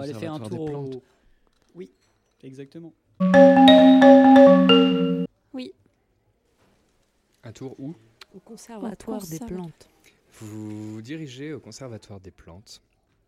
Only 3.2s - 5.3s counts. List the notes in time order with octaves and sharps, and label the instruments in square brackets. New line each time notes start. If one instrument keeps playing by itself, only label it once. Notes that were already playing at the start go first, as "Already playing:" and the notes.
Already playing: [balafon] F#3
C4 C#5
C4
D#5
C4
C4 C#5
C4
C#5
F#3
C4 A#4
F3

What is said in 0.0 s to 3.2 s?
aller faire un tour des plantes. au... Oui, exactement.